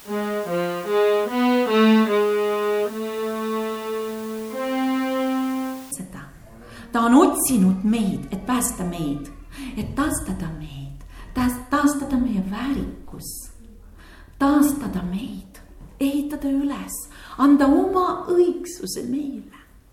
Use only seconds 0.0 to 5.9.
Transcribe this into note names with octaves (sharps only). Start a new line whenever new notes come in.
G#3
F3
G#3
B3
A3
G#3
A3
C4